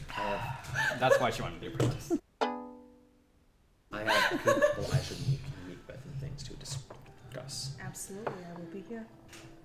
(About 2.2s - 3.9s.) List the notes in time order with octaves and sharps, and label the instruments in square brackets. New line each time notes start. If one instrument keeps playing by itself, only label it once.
[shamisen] B3 D4 G#4